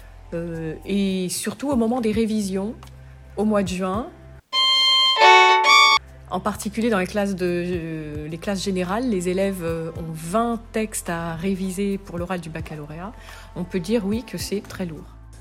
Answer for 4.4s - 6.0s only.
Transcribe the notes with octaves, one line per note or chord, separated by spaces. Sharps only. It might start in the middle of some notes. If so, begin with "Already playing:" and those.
C6
F#4 A4
C#6 D6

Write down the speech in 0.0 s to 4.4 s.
euh, et surtout au moment des révisions, au mois de juin,